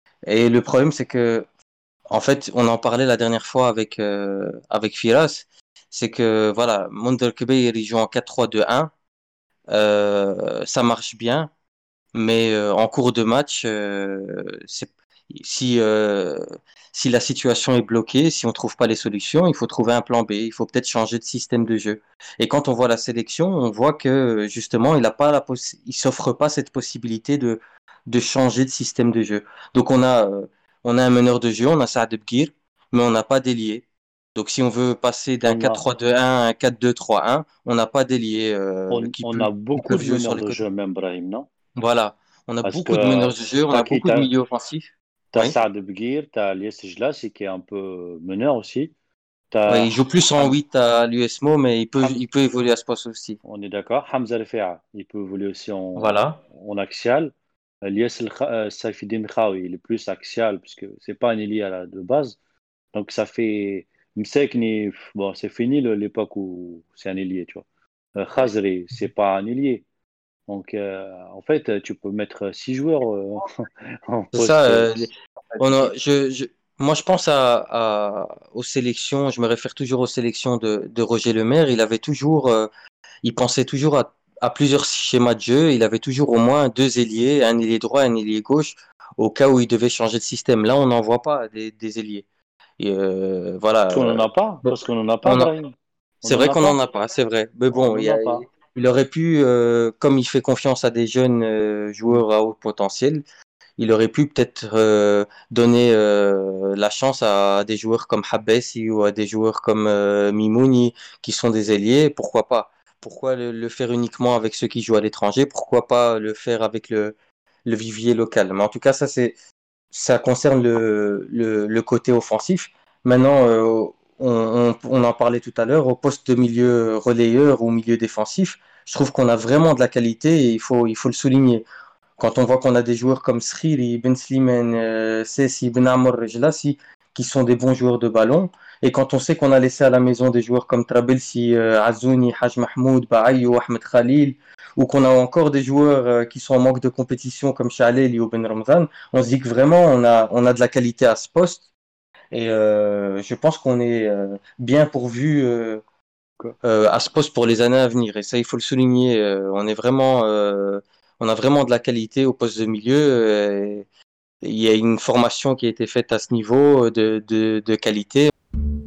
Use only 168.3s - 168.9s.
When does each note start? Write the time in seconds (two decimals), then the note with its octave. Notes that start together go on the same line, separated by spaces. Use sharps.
168.54 D2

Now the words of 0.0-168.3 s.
Et le problème, c'est que en fait, on en parlait la dernière fois avec euh, avec Firas, c'est que voilà, Kbeir il joue en 4-3-2-1, euh, ça marche bien, mais euh, en cours de match, euh, si euh, si la situation est bloquée, si on trouve pas les solutions, il faut trouver un plan B, il faut peut-être changer de système de jeu. Et quand on voit la sélection, on voit que justement, il a pas la il s'offre pas cette possibilité de de changer de système de jeu. Donc on a euh, on a un meneur de jeu, on a Saad Bgir, mais on n'a pas d'ailier. Donc si on veut passer d'un On a- 4-3-2-1 à un 4-2-3-1, on n'a pas d'ailier euh, On, qui on peut- a beaucoup de sur meneurs de jeu, même Brahim, non? Voilà, on a Parce beaucoup de meneurs de jeu, on a beaucoup de milieux offensifs. T'as Oui. Saad Bgir, t'as Lies Jlassi qui est un peu meneur aussi. Ouais, il joue plus en Ham- 8 à l'USMO, mais il peut, Ham- il peut évoluer à ce poste aussi. On est d'accord. Hamza Refea, il peut évoluer aussi en, Voilà. en axial. Lies El Kha- euh, Saifeddin Khawi, il est plus axial puisque c'est pas un ailier de base. Donc ça fait Msekni, bon, c'est fini l'époque où c'est un ailier, tu vois. Euh, Khazri, c'est pas un ailier. Donc euh, en fait, tu peux mettre six joueurs euh, en poste. ça. euh, les- on a- je, je, moi, je pense à, à, aux sélections. Je me réfère toujours aux sélections de, de Roger Lemaire. Il avait toujours, il pensait toujours à, à plusieurs schémas de jeu. Il avait toujours au moins deux ailiers, un ailier droit, un ailier gauche, au cas où il devait changer de système. Là, on n'en voit pas des, des ailiers. Et euh, voilà. Parce qu'on n'en a pas. Parce qu'on n'en a pas. C'est vrai qu'on n'en a pas, c'est vrai. Mais On bon, il, a aurait pu, euh, comme il fait confiance à des jeunes euh, joueurs à haut potentiel, il aurait pu peut-être euh, donner euh, la chance à des joueurs comme Habessi ou à des joueurs comme euh, Mimouni qui sont des ailiers. Pourquoi pas Pourquoi le, faire uniquement avec ceux qui jouent à l'étranger? Pourquoi pas le faire avec le, le vivier local? Mais en tout cas, ça c'est ça concerne le, le, côté offensif. Maintenant, euh, on, on, en parlait tout à l'heure, au poste de milieu relayeur ou milieu défensif, je trouve qu'on a vraiment de la qualité et il faut, il faut le souligner. Quand on voit qu'on a des joueurs comme Sriri, Ben Slimane, euh, Sessi, Ben Amor, Rejlassi, qui sont des bons joueurs de ballon, et quand on sait qu'on a laissé à la maison des joueurs comme Trabelsi, euh, Azouni, Haj Mahmoud, Baayou, Ahmed Khalil, ou qu'on a encore des joueurs euh, qui sont en manque de compétition comme Chalel ou Ben Ramzan, on se dit que vraiment on a, on a de la qualité à ce poste. Et euh, je pense qu'on est euh, bien pourvu euh, à ce poste pour les années à venir. Et ça, il faut le souligner. on est vraiment, on a vraiment de la qualité au poste de milieu. Il y a une formation qui a été faite à ce niveau de, de, de qualité.